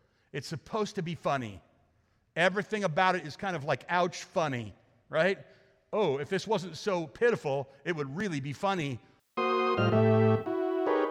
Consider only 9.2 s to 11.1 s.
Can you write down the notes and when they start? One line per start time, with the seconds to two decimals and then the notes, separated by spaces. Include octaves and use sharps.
9.37 A#3 F#4 C5 C6 D#6
9.77 A2 G3 F4 C5 D#5 F6
9.92 A2 A3 G4 E5
10.46 E4 F#4
10.87 D#4 G4 G#4 A#4 B4 C#5